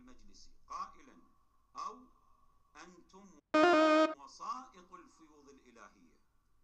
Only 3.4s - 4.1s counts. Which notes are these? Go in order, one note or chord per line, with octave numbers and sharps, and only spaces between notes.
D#4
F4
D#4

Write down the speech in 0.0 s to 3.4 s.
المجلسي قائلا أو أنتم